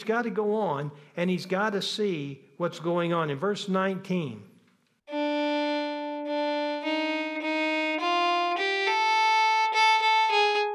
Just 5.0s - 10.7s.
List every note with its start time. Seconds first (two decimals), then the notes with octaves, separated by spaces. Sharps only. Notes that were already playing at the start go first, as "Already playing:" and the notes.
5.10 D4
6.26 D4
6.84 D#4
7.42 D#4
8.00 F4
8.58 G4
8.87 A4
9.74 A4
10.02 A4
10.31 G#4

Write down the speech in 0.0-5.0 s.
got to go on and he's got to see what's going on. In verse 19,